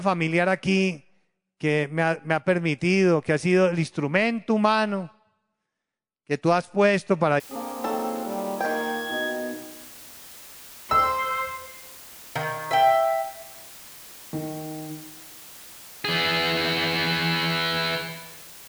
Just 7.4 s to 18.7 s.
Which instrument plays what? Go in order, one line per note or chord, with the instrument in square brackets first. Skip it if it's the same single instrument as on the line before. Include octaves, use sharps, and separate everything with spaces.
[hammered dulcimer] A#3 D4 G#4 [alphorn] C4
[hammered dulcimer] D#3 F4 [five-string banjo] F#3 A4
[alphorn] G3
[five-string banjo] D#3 G5 [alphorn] A#3 [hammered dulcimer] A#5 [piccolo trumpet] G#6
[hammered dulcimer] B2 [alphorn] D#4
[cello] C5 [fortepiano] E6
[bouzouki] D#3
E5 G5
[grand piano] D#3
[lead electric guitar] E3 G#4